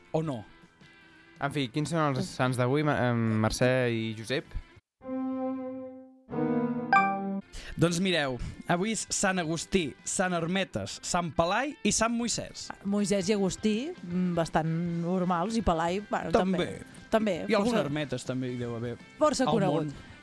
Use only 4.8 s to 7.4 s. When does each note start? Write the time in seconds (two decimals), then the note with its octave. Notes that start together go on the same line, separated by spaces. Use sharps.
5.04 C4
6.29 D#3 A#3 B3
6.93 G3 G5 D6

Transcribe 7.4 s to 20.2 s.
Doncs mireu, avui és Sant Agustí, Sant Hermetes, Sant Pelai i Sant Moisès. Moisès i Agustí, mm, bastant normals, i Pelai, bueno, també. També. També. I algun força, Hermetes també hi deu haver. força al conegut. món.